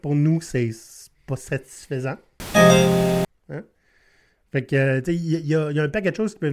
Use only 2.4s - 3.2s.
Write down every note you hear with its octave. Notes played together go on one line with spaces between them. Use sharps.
C3 F3 G#3 D#5 G#5
C5 F5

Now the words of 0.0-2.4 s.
Pour nous, c'est pas satisfaisant.